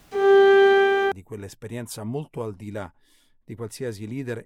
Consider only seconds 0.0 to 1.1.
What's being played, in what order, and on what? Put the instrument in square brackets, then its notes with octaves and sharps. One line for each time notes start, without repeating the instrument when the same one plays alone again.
[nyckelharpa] G4